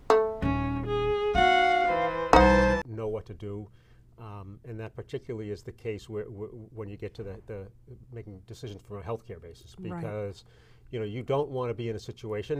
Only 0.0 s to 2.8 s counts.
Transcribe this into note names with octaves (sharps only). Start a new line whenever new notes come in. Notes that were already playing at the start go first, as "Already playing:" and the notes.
A3
D#1 C#4 D#4
G#4
B3 D#4 F#4 F5 F#5
E3 C5
B1 E3 G3 D#4 C5 F#5 A5